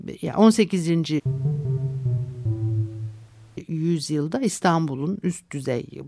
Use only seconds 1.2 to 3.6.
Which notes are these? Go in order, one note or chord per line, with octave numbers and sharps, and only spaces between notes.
C3
D3
C3
B2
A2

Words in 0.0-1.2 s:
18.